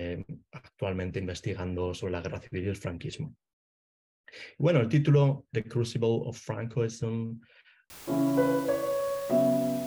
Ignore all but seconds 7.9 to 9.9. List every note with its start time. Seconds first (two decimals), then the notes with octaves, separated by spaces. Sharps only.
8.07 C#3 E3 C#4 E4
8.37 B4
8.68 C#5
9.29 C#3 F#3 B3 E5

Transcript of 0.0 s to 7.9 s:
actualmente investigando sobre la guerra civil y el franquismo. Bueno, el título The Crucible of Francoism